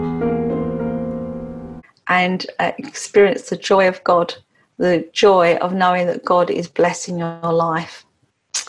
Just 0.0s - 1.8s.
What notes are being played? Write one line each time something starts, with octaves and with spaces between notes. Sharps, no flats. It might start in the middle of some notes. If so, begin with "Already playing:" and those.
Already playing: E2 G#4
E3 A#3 A#4
E3 C4 C5
A#3 A#4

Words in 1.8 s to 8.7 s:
and uh, experience the joy of God, the joy of knowing that God is blessing your life.